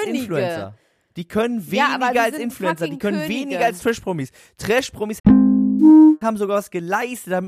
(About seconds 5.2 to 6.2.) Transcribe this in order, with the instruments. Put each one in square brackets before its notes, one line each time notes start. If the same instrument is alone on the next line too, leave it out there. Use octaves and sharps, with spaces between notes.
[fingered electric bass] G#3 A3 C4
[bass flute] D#4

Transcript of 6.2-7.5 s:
haben sogar was geleistet, haben